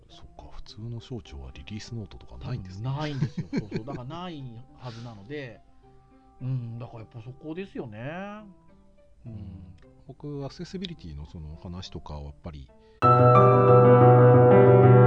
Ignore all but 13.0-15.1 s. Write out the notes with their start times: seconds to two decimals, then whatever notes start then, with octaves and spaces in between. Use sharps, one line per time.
13.02 B2 E6
13.19 B2
13.35 G3 D6
13.52 B3
13.68 B2 E6
13.84 B3
14.01 B2
14.18 B3
14.34 B2
14.51 G3
14.67 B2
14.83 B2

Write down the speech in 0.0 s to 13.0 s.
そっか普通の省庁はリリースノートとかないんですね。ないんですよ。そうそう。だからないはずなので、うん、だからやっぱそこですよね。うん。僕アクセシビリティのその話とかはやっぱり